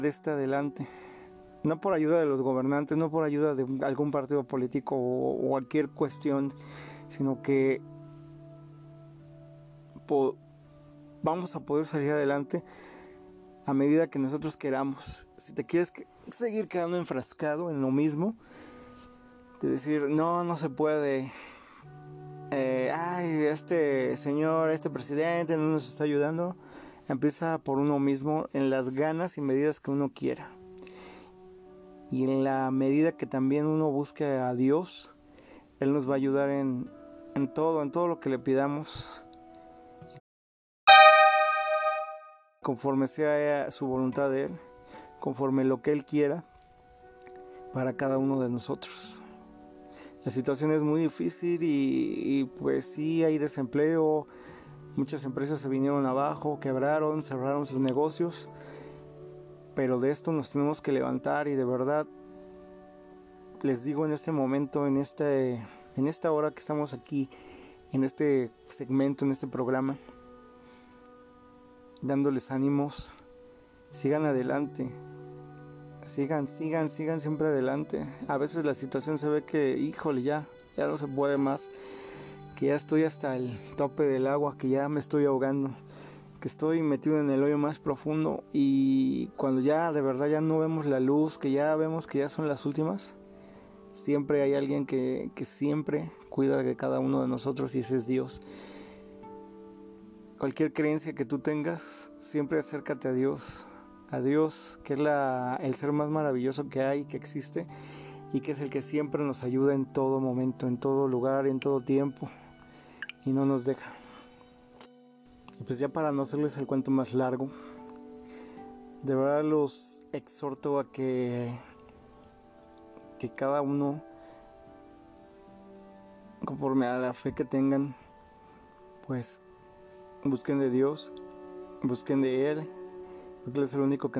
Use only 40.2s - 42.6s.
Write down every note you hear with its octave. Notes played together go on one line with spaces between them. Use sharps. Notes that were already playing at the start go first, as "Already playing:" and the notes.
D#5 G5 D#6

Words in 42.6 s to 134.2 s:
conforme sea su voluntad de Él, conforme lo que Él quiera para cada uno de nosotros. La situación es muy difícil y, pues sí hay desempleo, muchas empresas se vinieron abajo, quebraron, cerraron sus negocios, pero de esto nos tenemos que levantar y de verdad les digo en este momento, en, este, en esta hora que estamos aquí, en este segmento, en este programa, dándoles ánimos, sigan adelante, sigan, sigan, sigan siempre adelante. A veces la situación se ve que, híjole, ya, ya no se puede más, que ya estoy hasta el tope del agua, que ya me estoy ahogando, que estoy metido en el hoyo más profundo y cuando ya de verdad ya no vemos la luz, que ya vemos que ya son las últimas, Siempre hay alguien que, siempre cuida de cada uno de nosotros y ese es Dios. Cualquier creencia que tú tengas, siempre acércate a Dios. A Dios, que es la, el ser más maravilloso que hay, que existe, y que es el que siempre nos ayuda en todo momento, en todo lugar, en todo tiempo, y no nos deja. Y pues ya para no hacerles el cuento más largo, de verdad los exhorto a que que cada uno, conforme a la fe que tengan, pues busquen de Dios, busquen de Él, Él es el único que